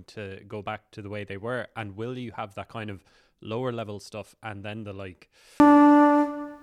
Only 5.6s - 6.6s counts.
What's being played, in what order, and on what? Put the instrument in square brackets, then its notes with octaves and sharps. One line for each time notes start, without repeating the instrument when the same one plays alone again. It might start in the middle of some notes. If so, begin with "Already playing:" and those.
Already playing: [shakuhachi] D4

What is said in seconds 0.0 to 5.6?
to go back to the way they were? And will you have that kind of lower level stuff and then the like